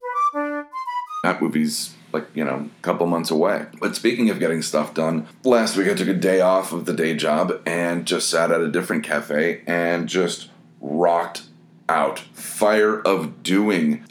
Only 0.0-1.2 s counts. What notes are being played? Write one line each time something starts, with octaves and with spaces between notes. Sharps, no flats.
B4
D6
D4
C6
B5
D#6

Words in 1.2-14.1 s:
that movie's like you know a couple months away. But speaking of getting stuff done, last week I took a day off of the day job and just sat at a different cafe and just rocked out. Fire of doing.